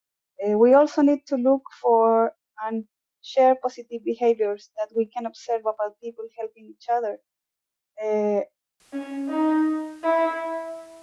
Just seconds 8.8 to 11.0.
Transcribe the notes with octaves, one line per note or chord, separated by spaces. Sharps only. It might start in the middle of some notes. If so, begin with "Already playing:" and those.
C#4
D#4
E4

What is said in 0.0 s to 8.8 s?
uh, we also need to look for and share positive behaviors that we can observe about people helping each other uh,